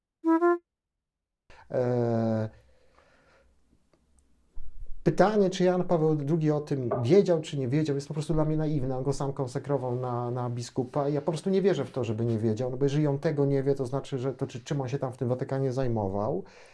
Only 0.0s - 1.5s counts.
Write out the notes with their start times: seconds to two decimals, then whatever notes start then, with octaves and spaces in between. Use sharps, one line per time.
0.24 E4
0.40 F4